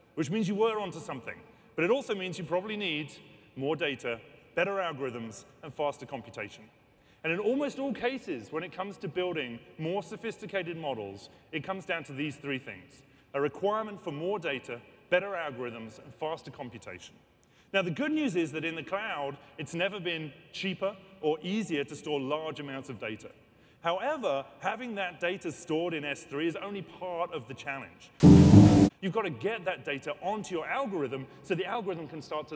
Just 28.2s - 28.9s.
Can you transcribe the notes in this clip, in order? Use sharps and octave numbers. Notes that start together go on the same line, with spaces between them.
F1 F2 D3 G3
A1 G2 D#3